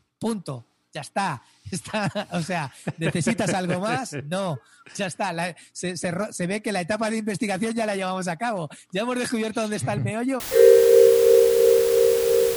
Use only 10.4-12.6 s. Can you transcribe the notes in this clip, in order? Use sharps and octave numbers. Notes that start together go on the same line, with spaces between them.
G4 A4 A#4 C5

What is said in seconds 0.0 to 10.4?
Punto. Ya está. está. O sea, ¿necesitas algo más? No. Ya está. La- se, se ro- se ve que la etapa de investigación ya la llevamos a cabo. Ya hemos descubierto dónde está el meollo.